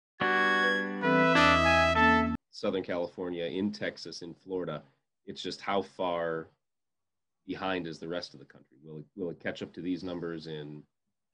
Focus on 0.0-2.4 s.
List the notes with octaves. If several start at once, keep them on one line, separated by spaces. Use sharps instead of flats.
G3 B3 D4 F#4 G#6
B4
E3 C4 A4 B4 E5
E2 D4 E4 D#5
G#5
A#3 C#4 A4 E5 A5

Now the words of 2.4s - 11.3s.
Southern California, in Texas, in Florida. It's just how far behind as the rest of the country? Will it, will it catch up to these numbers in